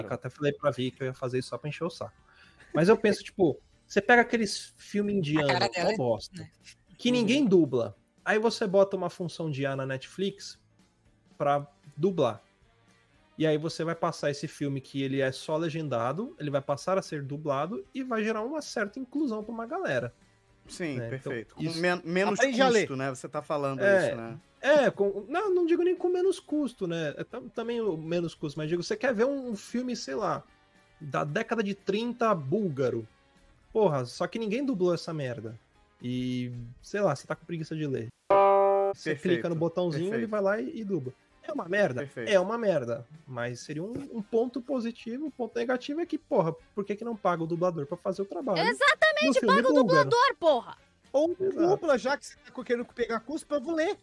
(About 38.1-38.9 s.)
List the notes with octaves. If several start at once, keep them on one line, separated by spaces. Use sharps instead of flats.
G3 D#6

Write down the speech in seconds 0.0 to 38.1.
aqui, que eu até falei pra Vi que eu ia fazer isso só pra encher o saco. Mas eu penso, tipo, você pega aqueles filmes indianos, ó é- bosta, né? que ninguém dubla. Aí você bota uma função de IA na Netflix pra dublar. E aí você vai passar esse filme que ele é só legendado, ele vai passar a ser dublado e vai gerar uma certa inclusão pra uma galera. Sim, É, então, perfeito. Com isso- men- menos Aprende a custo, né? Você tá falando É. isso, né? É, com, não, não digo nem com menos custo, né? É tam- também o menos custo, mas digo, você quer ver um filme, sei lá, da década de 30 búlgaro. Porra, só que ninguém dublou essa merda. E, sei lá, você tá com preguiça de ler.